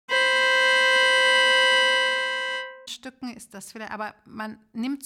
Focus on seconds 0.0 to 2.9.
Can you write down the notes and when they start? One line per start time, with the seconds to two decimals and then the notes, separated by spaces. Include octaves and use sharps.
0.10 C5 B5